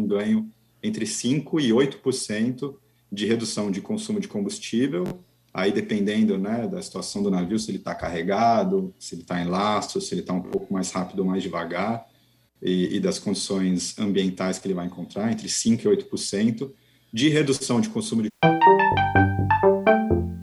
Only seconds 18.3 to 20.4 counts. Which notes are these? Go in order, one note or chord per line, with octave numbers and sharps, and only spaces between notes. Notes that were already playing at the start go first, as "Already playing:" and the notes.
E3 G5
A#5
G3
A5
G1
G5
G2 G5
G1
A5
G3
A3 G5
F2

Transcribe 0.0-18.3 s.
ganho entre 5% e 8% de redução de consumo de combustível, aí dependendo né, da situação do navio, se ele está carregado, se ele está em lastro, se ele está um pouco mais rápido ou mais devagar e, e das condições ambientais que ele vai encontrar, entre 5% e 8%, de redução de consumo de